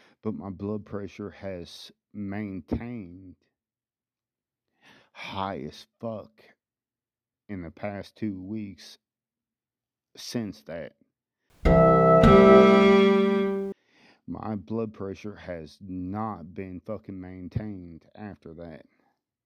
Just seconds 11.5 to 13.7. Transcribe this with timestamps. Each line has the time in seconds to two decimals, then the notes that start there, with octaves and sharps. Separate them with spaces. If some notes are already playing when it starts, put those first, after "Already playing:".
11.65 C2 E3 E5
12.23 G3 A3